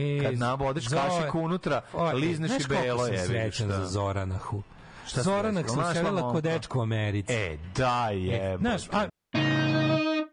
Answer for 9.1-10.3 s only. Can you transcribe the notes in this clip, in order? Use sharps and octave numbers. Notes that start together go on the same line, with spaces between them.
A2 C#3 D#4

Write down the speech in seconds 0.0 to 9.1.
Kad nabodeš kašiku unutra, lizneš znaš i belo koliko sam je. srećan za Zoranahu. Šta Zoranak rekao? se selila kod dečka u Americi. E, da je. Znaš, I,